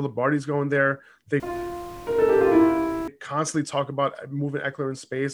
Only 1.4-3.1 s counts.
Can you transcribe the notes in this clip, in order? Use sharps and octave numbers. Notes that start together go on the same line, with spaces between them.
F4
A#4
A4
G4
F4
E4